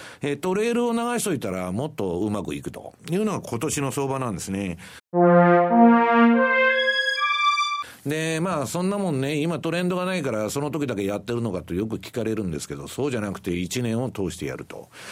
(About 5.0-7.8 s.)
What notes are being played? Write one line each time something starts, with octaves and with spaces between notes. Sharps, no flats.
F3
A#3
C5
G#6
D6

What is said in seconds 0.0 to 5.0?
えートレールを流しといたらもっとうまくいくと。いうのが今年の相場なんですね。